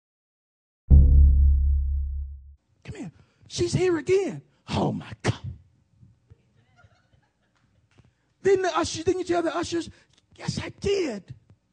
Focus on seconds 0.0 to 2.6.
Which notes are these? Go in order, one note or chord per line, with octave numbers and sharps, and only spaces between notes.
D1 C#2